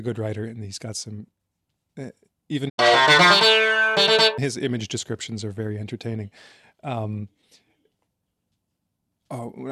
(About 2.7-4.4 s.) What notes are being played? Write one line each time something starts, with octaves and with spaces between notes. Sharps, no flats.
A#2
C3
D3
F3
G3
A3
G3
A3
A3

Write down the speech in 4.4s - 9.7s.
his image descriptions are very entertaining. Um, oh,